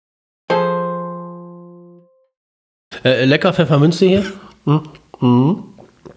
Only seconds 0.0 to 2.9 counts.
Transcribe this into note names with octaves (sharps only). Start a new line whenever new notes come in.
F3 G#4 A4 C5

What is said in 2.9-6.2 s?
äh, lecker Pfeffermünze hier. Mhm.